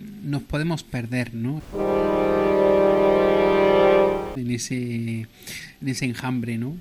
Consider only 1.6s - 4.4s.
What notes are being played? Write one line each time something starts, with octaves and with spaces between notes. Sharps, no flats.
G#2 D#3 F3 G3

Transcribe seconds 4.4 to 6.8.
En ese, en ese enjambre, ¿no?